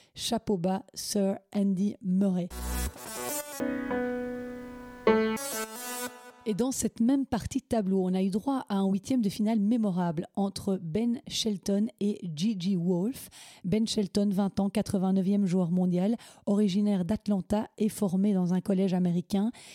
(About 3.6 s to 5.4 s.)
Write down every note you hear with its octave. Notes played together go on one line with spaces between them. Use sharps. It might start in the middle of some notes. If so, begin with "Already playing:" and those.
Already playing: B3 C#4 D#4
B3
A3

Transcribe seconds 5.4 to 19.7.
Et dans cette même partie de tableau, on a eu droit à un huitième de finale mémorable entre Ben Shelton et Gigi Wolf. Ben Shelton, 20 ans, 89e joueur mondial, originaire d'Atlanta et formé dans un collège américain.